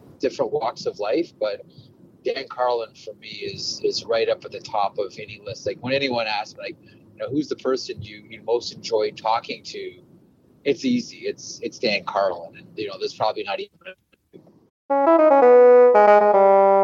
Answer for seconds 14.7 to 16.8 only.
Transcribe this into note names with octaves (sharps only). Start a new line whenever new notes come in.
C#4
E4
D#4
C#4
B3
G#3
G#3
G#3
G3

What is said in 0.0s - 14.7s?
different walks of life. But Dan Carlin for me is is right up at the top of any list. Like when anyone asks, like, you know, who's the person you, you most enjoy talking to? It's easy. It's it's Dan Carlin, and you know, there's probably not even.